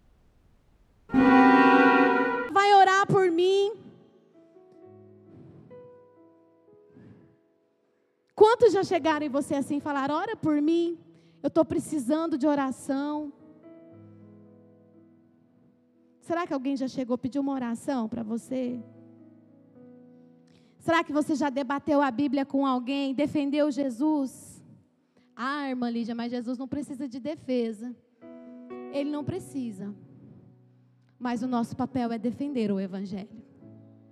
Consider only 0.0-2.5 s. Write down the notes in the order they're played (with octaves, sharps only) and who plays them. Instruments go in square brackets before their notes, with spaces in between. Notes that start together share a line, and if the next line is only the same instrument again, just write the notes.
[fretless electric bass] C4 [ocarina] C#4 [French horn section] F#4 G4 [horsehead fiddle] A#4 B4